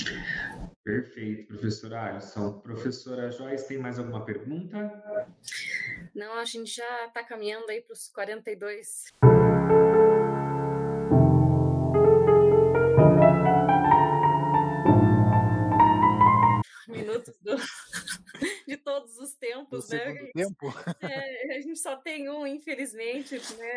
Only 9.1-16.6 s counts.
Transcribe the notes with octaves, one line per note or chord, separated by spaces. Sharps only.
C#2 C#3 F3 A4
A4
A4
F1 F2 C3 D#3
G#4
A4
G#4
A4
A#4
D2 C#3 F3 D#5
D#5
E5
F#5
G5
A5
A#5
A#5
A5
A#1 G#2 F3 A5
A5
A5
A#5
B5
B5
C6
A#5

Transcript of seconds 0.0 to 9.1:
Perfeito, professora Alisson. Professora Joyce, tem mais alguma pergunta? Não, a gente já está caminhando aí para os 42